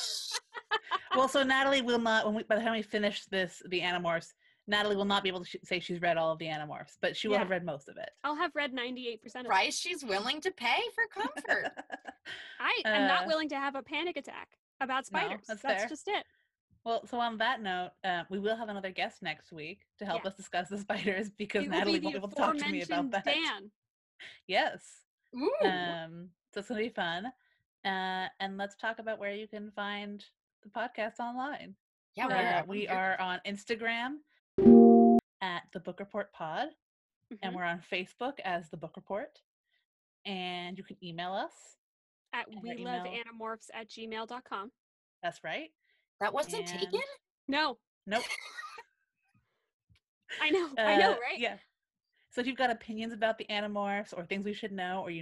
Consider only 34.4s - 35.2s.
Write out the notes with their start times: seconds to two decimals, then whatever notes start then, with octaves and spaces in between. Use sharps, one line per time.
34.58 G4
34.62 F4
34.66 A#3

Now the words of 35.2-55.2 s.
at the Book Report Pod, and Mhm. we're on Facebook as the Book Report. And you can email us. At we love animorphs at gmail.com. That's right. that wasn't and- taken. No, Nope. I know, I know, Uh, right? Yeah. So if you've got opinions about the Animorphs or things we should know, or you